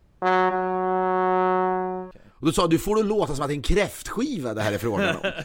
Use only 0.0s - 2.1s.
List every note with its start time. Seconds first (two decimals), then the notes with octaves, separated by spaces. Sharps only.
0.22 F#3
0.51 F#3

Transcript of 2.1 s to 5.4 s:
Och då sa du, får det låta som att det är en kräftskiva det här är frågan om.